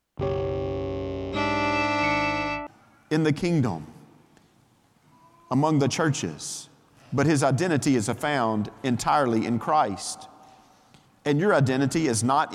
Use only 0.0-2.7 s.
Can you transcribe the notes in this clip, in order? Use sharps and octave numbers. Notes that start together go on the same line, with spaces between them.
F#1 B1 G4 C#5
G#2 D4 E5
G#1 C#7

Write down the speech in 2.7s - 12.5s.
in the kingdom among the churches. But his identity is found entirely in Christ. And your identity is not